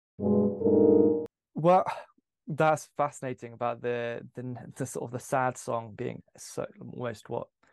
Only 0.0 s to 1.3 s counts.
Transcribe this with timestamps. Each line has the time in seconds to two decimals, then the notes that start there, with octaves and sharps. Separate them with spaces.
0.20 G2 B2 G#3
0.61 G2 A#2 G#3 D#4 A4 A#4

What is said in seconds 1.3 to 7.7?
well, that's fascinating about the, the the sort of the sad song being so almost what